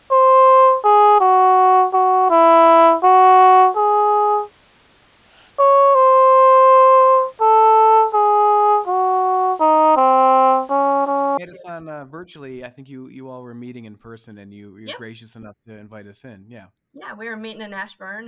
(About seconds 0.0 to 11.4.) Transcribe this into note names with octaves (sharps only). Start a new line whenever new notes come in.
C5
G#4
F#4
F#4
E4
F#4
G#4
C#5
C5
A4
G#4
F#4
D#4
C4
C#4
C#4